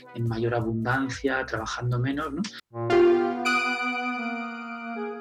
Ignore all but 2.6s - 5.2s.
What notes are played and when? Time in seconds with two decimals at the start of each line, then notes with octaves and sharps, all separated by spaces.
2.73 A#2
2.90 B3 F4 G4
3.45 D#6 F#6 D7
4.18 A#3
4.96 G#4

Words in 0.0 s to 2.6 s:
en mayor abundancia, trabajando menos, ¿no?